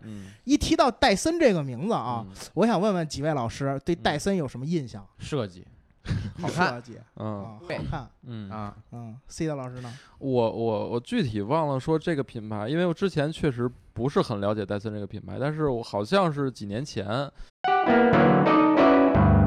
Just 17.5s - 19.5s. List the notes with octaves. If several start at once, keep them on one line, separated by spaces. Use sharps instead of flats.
G4 F#5
A#3 B3 E4
D3 E3 F#3 A#3 B3
D#4 A4 D5 D#5
C#4 E4 F#4 B4 D5 E5
D2 G2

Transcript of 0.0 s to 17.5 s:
嗯一提到戴森这个名字啊，嗯我想问问几位老师对戴森有什么印象？设计好看设计嗯啊，好看。嗯啊，嗯，C 的老师呢？我我我具体忘了说这个品牌，因为我之前确实不是很了解戴森这个品牌，但是我好像是几年前